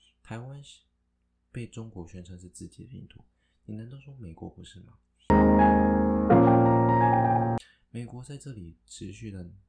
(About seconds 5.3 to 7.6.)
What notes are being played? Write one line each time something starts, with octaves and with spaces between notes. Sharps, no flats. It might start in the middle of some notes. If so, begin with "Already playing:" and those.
Already playing: D#2 D#3 G#3 C4 A#5
A#5
G#5
A#2 F3 A#3 C#4 F5
G5
A#5
A#5
G#5
G5
G5
G5